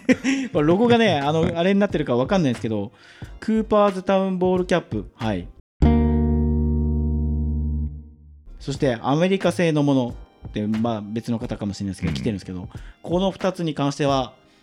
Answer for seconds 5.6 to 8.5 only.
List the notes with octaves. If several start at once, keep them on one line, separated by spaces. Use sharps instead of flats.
D2 A#3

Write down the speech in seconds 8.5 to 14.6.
そしてアメリカ製のものって、まあ別の方かもしれないですけど、うん来てるんですけど、この2つに関しては、